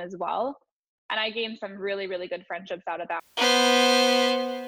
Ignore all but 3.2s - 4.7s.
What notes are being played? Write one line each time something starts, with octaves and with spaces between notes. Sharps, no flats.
B3 C5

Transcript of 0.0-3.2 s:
as well. And I gained some really, really good friendships out of that.